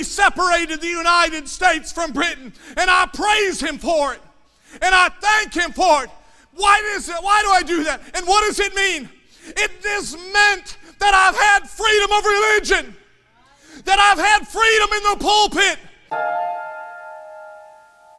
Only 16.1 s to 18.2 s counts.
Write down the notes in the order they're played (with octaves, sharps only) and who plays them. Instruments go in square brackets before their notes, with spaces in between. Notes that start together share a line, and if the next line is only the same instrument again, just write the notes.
[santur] D#5 F5 G#5 A5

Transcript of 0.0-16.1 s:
separated the United States from Britain. And I praise Him for it. And I thank Him for it. Why, does it, why do I do that? And what does it mean? It is meant that I've had freedom of religion, that I've had freedom in the pulpit,